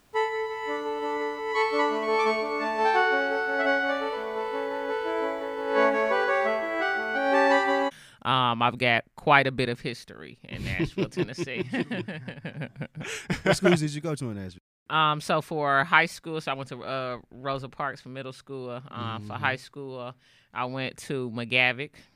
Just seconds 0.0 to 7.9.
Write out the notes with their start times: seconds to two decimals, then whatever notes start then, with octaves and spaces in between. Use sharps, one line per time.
0.15 A4 B5
0.32 A4
0.49 A4
0.67 D4
0.85 A4
1.02 D4
1.19 A4
1.37 A4
1.55 A4 C#6
1.72 D4
1.78 B5
1.90 A3
2.02 C#6
2.07 A4
2.19 D6
2.25 A3 C#6
2.42 D4
2.60 A3 A5
2.78 A4
2.84 G5
2.94 F#4 F#5
3.12 C#4
3.30 A4
3.48 C#4
3.59 E5
3.64 C#4 F#5
3.82 C#4
3.88 D5
4.00 A4
4.12 B4
4.17 A3
4.35 A4
4.53 C#4
4.70 A4
4.88 A4
5.05 E4
5.22 C#4
5.41 A4
5.57 C#4
5.75 A3 C#5
5.92 A3 C#5
6.10 G4 B4
6.27 G4 C#5
6.45 A3 E5
6.62 E4
6.80 G4 F#5
6.97 A3
7.14 C#4 G5
7.32 G4 A5
7.50 G4 B5
7.67 C#4 B5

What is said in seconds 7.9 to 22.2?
um, I've got quite a bit of history in Nashville, Tennessee. What schools did you go to in Nashville? um, so for high school, so I went to uh, Rosa Parks for middle school. Um, For high school, I went to McGavock.